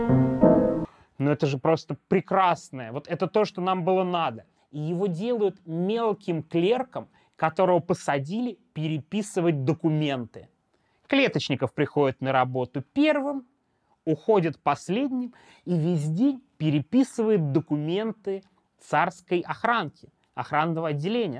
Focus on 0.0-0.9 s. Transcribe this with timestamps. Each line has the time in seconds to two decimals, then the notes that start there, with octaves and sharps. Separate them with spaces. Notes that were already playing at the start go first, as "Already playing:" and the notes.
Already playing: A#3
0.09 C3
0.41 E3 A3 C4 D#4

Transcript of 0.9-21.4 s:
ну это же просто прекрасное, вот это то, что нам было надо. И его делают мелким клерком, которого посадили переписывать документы. Клеточников приходит на работу первым, уходит последним и весь день переписывает документы царской охранки, охранного отделения.